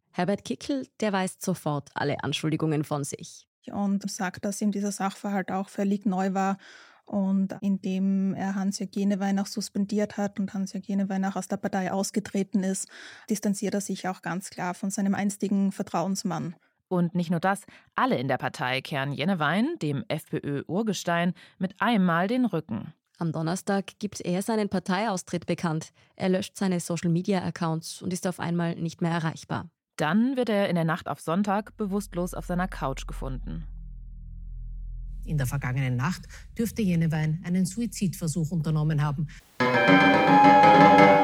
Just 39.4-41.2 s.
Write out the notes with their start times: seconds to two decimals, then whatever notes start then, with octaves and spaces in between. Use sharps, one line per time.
39.60 B2
39.74 A#2 G5
39.88 F#2
40.00 G2
40.14 G#2
40.27 F#2 G#5
40.44 G2
40.63 G#2
40.74 F#2
40.80 G2
40.98 G2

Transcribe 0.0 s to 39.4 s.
Herbert Kickel, der weist sofort alle Anschuldigungen von sich. Und sagt, dass ihm dieser Sachverhalt auch völlig neu war und indem er Hans-Jörg Jenewein auch suspendiert hat und Hans-Jörg Jenewein auch aus der Partei ausgetreten ist, distanziert er sich auch ganz klar von seinem einstigen Vertrauensmann. Und nicht nur das, alle in der Partei kehren Jenewein, dem FPÖ-Urgestein, mit einmal den Rücken. Am Donnerstag gibt er seinen Parteiaustritt bekannt. Er löscht seine Social-Media-Accounts und ist auf einmal nicht mehr erreichbar. Dann wird er in der Nacht auf Sonntag bewusstlos auf seiner Couch gefunden. In der vergangenen Nacht dürfte Jenewein einen Suizidversuch unternommen haben.